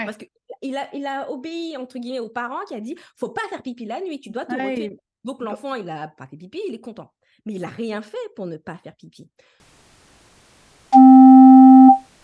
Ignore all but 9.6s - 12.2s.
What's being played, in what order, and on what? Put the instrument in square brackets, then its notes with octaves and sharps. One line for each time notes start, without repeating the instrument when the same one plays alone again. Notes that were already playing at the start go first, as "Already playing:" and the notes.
[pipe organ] C4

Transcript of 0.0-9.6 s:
Parce qu'il a, il a obéi, entre guillemets, aux parents qui a dit faut pas faire pipi la nuit, tu dois te Ouais, retenir. Donc l'enfant, il a pas fait pipi, il est content. Mais il a rien fait pour ne pas faire pipi.